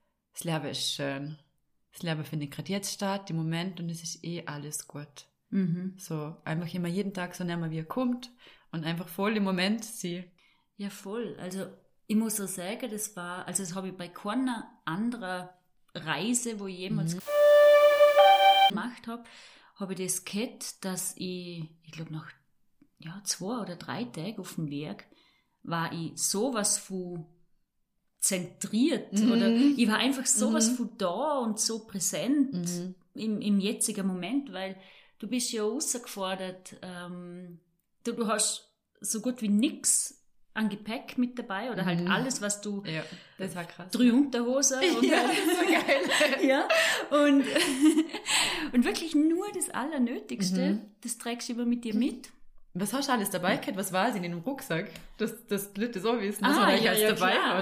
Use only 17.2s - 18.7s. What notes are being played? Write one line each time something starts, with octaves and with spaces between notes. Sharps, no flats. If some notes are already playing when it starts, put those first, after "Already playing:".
D5
G5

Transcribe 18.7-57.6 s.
gemacht habe, habe ich das gehabt, dass ich, ich glaube nach ja, zwei oder drei Tagen auf dem Weg, war ich sowas von zentriert mhm. oder ich war einfach sowas mhm. von da und so präsent mhm. im, im jetzigen Moment, weil du bist ja rausgefordert, ähm, du, du hast so gut wie nix an Gepäck mit dabei oder halt mhm. alles, was du. Ja, das war krass. Drei Unterhose und ja, halt, das war geil. ja, und, und wirklich nur das Allernötigste, mhm. das trägst du immer mit dir mit. Was hast du alles dabei gehabt? Was war es in dem Rucksack? Das, das Leute so wissen, was ah, war ja, ja, dabei klar.